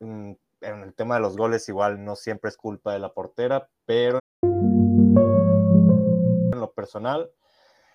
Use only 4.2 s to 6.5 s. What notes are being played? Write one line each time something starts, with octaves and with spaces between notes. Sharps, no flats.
G2 F4
G3 A#3
G2
G3 A#3
G#2 C#5
F3 G#3
G#2
F3 G#3
A#2 C5
F3 G#3
A#2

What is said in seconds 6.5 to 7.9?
en lo personal,